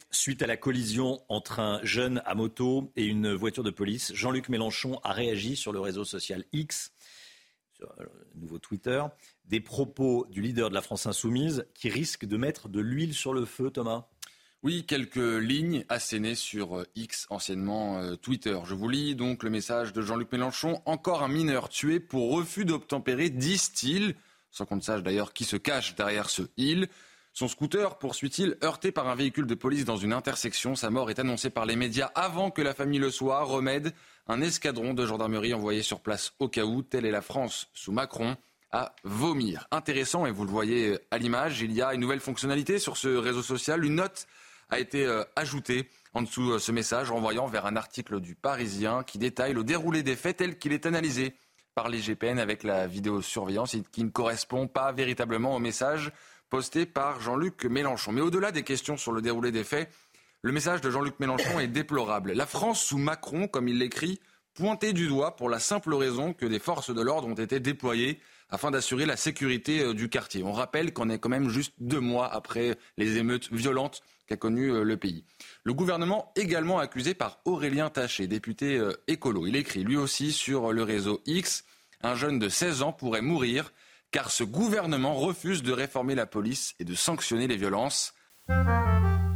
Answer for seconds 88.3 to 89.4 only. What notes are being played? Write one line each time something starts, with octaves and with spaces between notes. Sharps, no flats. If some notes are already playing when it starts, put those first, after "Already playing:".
F2 C4 C5
A#3 A#4
A#4
F2 A3 A4
G4